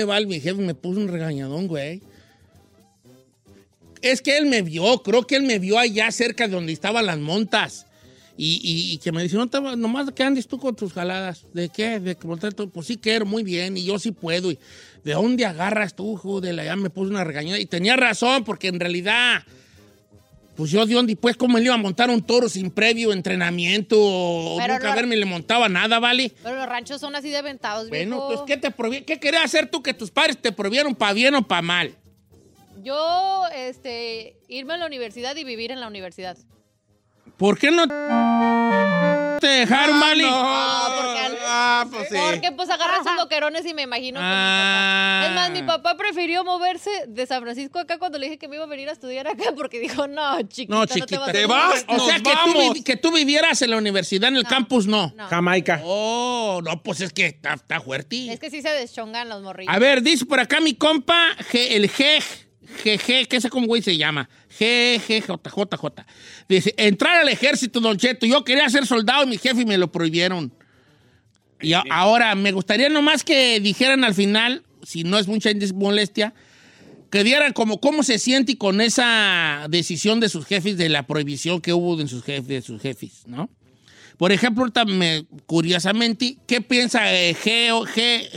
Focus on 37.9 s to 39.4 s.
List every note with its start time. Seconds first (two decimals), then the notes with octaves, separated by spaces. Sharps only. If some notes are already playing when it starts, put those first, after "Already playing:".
Already playing: D4
38.09 A#3 G5
38.40 A#4
38.71 G3 D5
38.92 F3
39.01 D4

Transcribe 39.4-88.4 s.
te dejaron, Mali? Ah, porque al- Ah, pues sí. Porque pues agarran sus loquerones y me imagino que Ah. mi papá. Es más, mi papá prefirió moverse de San Francisco acá cuando le dije que me iba a venir a estudiar acá porque dijo, no, chiquita, No, no, chiquita. te vas a ¿Te ir". vas? O sea, Nos que tú, vamos. que tú vivieras en la universidad, en el campus, no. No. Jamaica. Oh, no, pues es que está, está fuerte. Es que sí se deschongan los morrillos. A ver, dice por acá mi compa, G- el G, GG, ¿qué sé cómo güey se llama? GGJJJ. Dice, entrar al ejército, Don Cheto. Yo quería ser soldado y mi jefe me lo prohibieron. Y ahora, me gustaría nomás que dijeran al final, si no es mucha molestia, que dieran como cómo se siente con esa decisión de sus jefes, de la prohibición que hubo de sus jefes, de sus jefes, ¿no? Por ejemplo, curiosamente, ¿qué piensa eh, G,